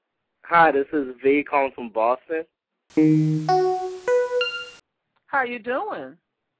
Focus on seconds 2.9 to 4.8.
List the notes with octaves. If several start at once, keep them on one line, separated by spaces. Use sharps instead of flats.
D#3
F#4
B4
F6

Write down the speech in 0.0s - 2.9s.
Hi, this is V calling from Boston.